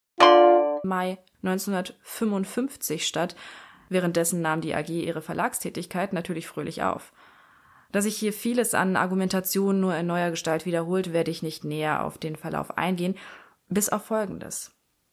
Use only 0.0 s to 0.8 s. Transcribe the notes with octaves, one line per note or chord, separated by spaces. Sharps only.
D3 F4 D5 C6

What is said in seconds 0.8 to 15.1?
Mai 1955 statt. Währenddessen nahm die AG ihre Verlagstätigkeit natürlich fröhlich auf. Da sich hier vieles an Argumentation nur in neuer Gestalt wiederholt, werde ich nicht näher auf den Verlauf eingehen, bis auf Folgendes.